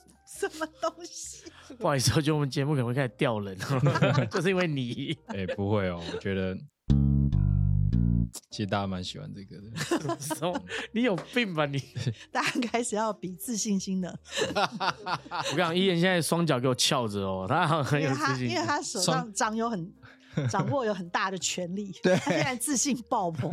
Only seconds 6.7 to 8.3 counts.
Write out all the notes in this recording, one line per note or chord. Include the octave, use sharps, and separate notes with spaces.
C#2
G1
A#1